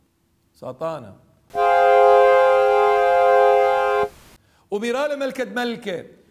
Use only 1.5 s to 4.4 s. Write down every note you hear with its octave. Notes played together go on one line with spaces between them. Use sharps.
G#4 C5 F5 G5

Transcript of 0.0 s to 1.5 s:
ساطانة